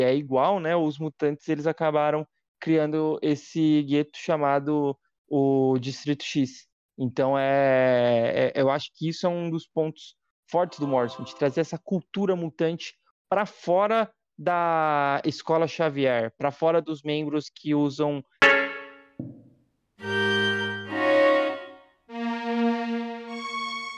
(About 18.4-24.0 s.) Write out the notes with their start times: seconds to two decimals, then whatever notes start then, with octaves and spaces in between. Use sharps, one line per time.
18.42 C#4 G#4 A4 C#5
20.00 G#2 G4 A#4 G6
20.88 C#4 D#4 F4 F#4 C#5
22.07 A#3
23.26 C#6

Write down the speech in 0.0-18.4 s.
é igual, né? Os mutantes eles acabaram criando esse gueto chamado o Distrito X, então, é, é, eu acho que isso é um dos pontos fortes do Morrison, de trazer essa cultura mutante para fora da escola Xavier, para fora dos membros que usam